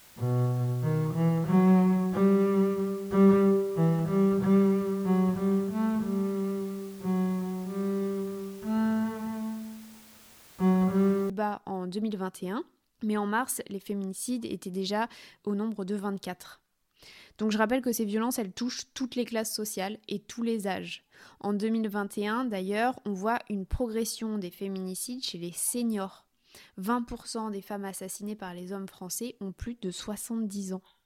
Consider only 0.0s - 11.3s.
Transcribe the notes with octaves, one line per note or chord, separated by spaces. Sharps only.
B2
D#3
E3
F#3
G3
G3
E3
G3
G3
F#3
G3
A3
G3
F#3
G3
A3
F#3
G3